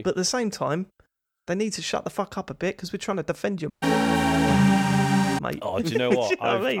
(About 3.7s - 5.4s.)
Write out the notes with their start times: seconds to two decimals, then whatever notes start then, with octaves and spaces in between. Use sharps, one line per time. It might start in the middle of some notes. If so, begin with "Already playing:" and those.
3.82 E2 E3 A3 C#4 G5 A#5
4.15 G5 A#5
4.47 F2 C#3 G3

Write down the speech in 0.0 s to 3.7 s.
But at the same time, they need to shut the fuck up a bit because we're trying to defend your